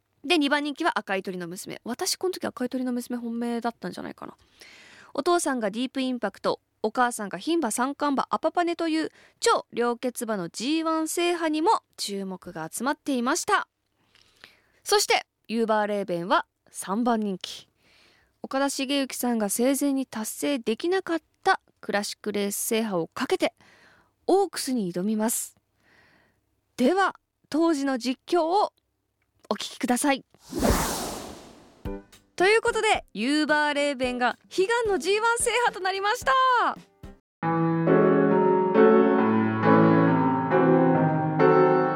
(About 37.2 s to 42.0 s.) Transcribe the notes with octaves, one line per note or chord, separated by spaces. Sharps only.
E3
G#3 C#4 F#4 A4
F#3
A3 C#4 F#4 A4
A2
E3 A3 C#4
C3
E3 C4 F#4
D#3
F#3 C4 F#4 A4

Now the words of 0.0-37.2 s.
で2番人気は赤い鳥の娘私この時赤い鳥の娘本命だったんじゃないかな お父さんがディープインパクトお母さんが牝馬三冠馬アパパネという 超良血馬の G1 制覇にも注目が集まっていました。そして、ユーバーレーベンは3番人気。岡田茂之さんが生前に達成できなかったクラシックレース制覇をかけて、オークスに挑みます。では、当時の実況をお聞きください。ということでユーバーレーベンが悲願の G1 制覇となりました